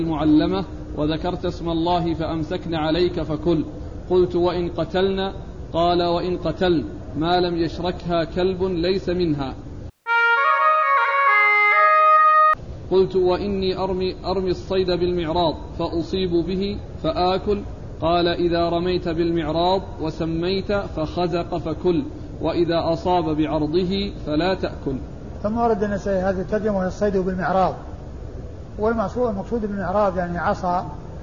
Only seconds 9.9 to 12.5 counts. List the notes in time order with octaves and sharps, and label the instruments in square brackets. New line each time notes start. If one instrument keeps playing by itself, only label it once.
[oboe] A#4
C#5
D#5
C#5
D#5
C#5
A#4
C#5
G#4
D#5
D#5